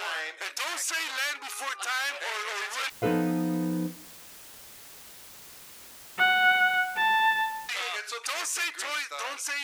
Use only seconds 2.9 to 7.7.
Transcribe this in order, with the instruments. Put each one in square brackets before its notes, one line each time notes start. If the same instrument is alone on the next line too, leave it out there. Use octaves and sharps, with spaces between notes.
[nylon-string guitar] F3 B3 D#4 A4 B4 F5
[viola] F#5
A5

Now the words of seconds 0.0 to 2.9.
time? And don't say Land Before Time or, or it's Woody.